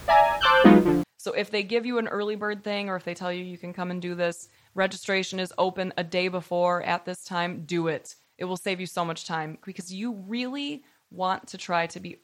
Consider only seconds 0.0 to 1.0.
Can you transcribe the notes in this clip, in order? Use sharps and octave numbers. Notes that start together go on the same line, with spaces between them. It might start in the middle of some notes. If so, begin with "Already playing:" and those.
D5 E5 G#5 A#5
C5 A5 D6 E6 F#6 G6
F#3 G#3 B3 D#4 F4 G#4
D3 F3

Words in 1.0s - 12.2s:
So if they give you an early bird thing or if they tell you you can come and do this, registration is open a day before at this time, do it. It will save you so much time because you really want to try to be